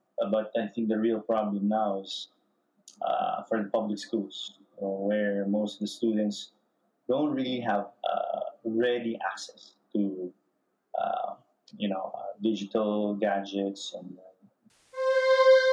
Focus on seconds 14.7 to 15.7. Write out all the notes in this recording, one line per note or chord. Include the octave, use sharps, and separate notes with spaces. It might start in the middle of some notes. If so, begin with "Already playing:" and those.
C5